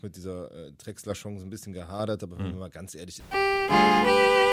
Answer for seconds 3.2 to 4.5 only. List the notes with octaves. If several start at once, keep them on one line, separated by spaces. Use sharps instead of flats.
G4
D2 D3 G3 F4 G#4
G4 B4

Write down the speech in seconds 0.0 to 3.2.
mit dieser äh, Drexler-Chance ein bisschen gehadert, aber wenn man mal ganz ehrlich